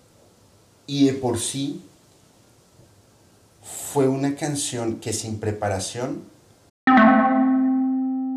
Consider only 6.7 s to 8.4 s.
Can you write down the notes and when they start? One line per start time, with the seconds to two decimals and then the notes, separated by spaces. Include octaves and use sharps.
6.87 C4
6.97 A3
7.08 C4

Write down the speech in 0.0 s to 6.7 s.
Y de por sí fue una canción que sin preparación,